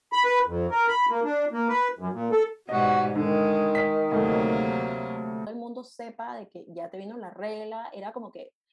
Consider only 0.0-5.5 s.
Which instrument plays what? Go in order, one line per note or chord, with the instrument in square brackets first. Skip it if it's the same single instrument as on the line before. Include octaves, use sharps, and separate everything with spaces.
[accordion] B5
B4
F2
A#4
B5
A#3
D4
A#3
B4
F#2
A#2
A4
[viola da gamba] G#2 B2 G3 [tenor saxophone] F#4 [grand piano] D#5
[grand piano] D3 [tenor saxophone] D#3 [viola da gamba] G#3
[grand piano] B6
[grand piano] D2 A3 [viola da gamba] C3 F#3 A#3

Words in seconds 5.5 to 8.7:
el mundo sepa de que ya te vino la regla, era como que